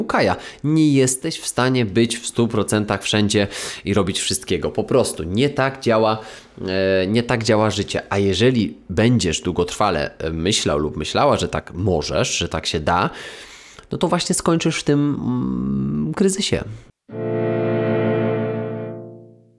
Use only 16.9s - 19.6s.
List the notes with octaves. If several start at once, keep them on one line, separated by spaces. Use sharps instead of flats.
A#2 D3 F3 A3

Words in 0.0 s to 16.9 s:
ukaja. Nie jesteś w stanie być w 100% wszędzie i robić wszystkiego. Po prostu nie tak działa, e, nie tak działa życie. A jeżeli będziesz długotrwale e, myślał lub myślała, że tak możesz, że tak się da, no to właśnie skończysz w tym mm, kryzysie.